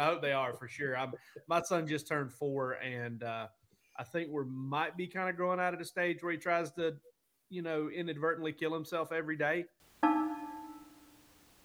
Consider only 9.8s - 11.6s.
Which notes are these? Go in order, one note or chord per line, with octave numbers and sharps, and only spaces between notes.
D4 D#4 F5 A5 D6 E6